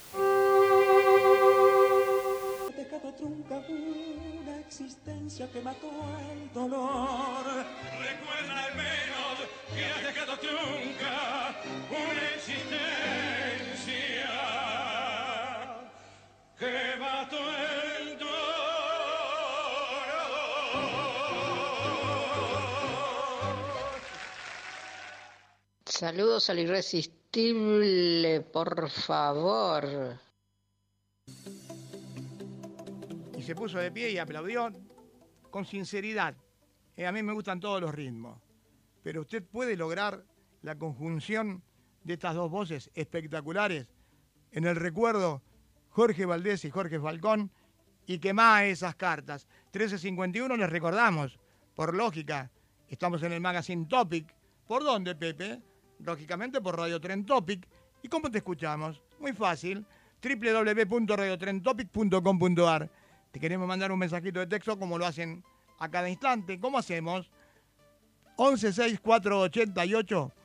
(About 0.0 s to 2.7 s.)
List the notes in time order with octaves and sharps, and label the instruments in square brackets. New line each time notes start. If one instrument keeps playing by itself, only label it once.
[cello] G4 C5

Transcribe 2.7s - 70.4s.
ha dejado trunca una existencia que mató el dolor. Recuerda al menos que has dejado trunca una existencia que mató el dolor. Saludos al irresistible, por favor. Se puso de pie y aplaudió con sinceridad. Eh, a mí me gustan todos los ritmos, pero usted puede lograr la conjunción de estas dos voces espectaculares en el recuerdo Jorge Valdés y Jorge Falcón y quemá esas cartas. 1351 les recordamos, por lógica, estamos en el magazine Topic. ¿Por dónde, Pepe? Lógicamente por Radio Tren Topic. ¿Y cómo te escuchamos? Muy fácil, www.radiotrentopic.com.ar. Te queremos mandar un mensajito de texto como lo hacen a cada instante. ¿Cómo hacemos? 116488